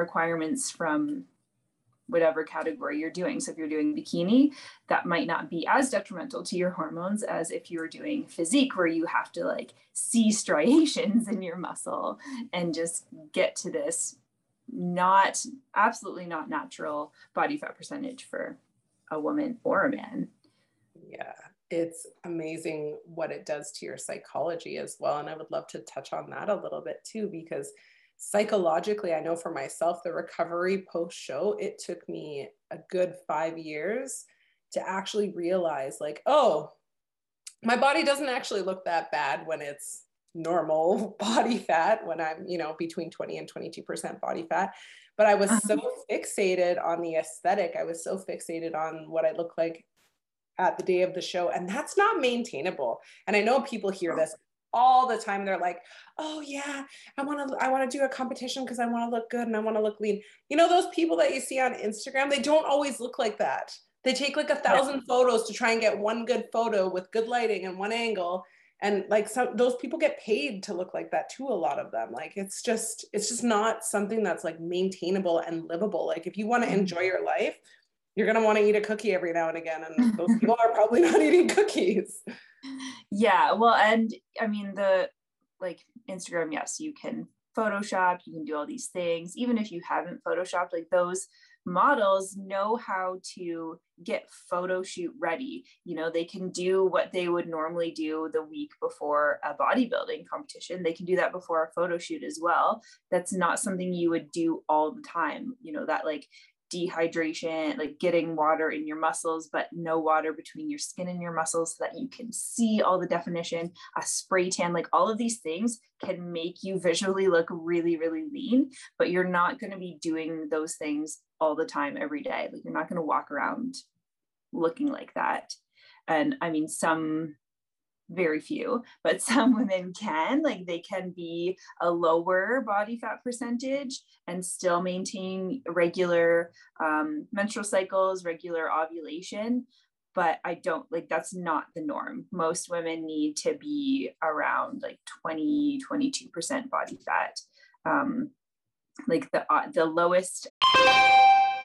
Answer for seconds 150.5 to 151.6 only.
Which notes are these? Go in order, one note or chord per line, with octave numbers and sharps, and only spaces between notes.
C6
C5
G5